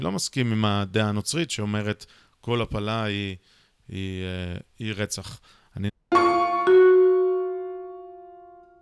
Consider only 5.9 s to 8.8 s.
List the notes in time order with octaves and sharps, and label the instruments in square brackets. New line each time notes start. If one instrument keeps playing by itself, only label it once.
[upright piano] F4 C#6
[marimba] F#4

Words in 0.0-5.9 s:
לא מסכים עם הדעה הנוצרית שאומרת כל הפלה היא... היא, אה, היא רצח. אני